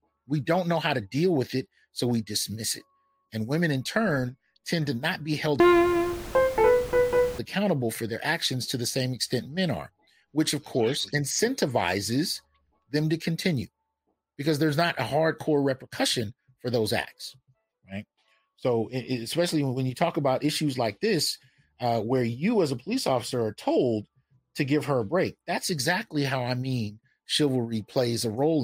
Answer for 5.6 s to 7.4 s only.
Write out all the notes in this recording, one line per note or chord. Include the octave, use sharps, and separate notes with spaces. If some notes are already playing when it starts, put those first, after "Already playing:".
Already playing: F4
C5
A4
B4
B4
B4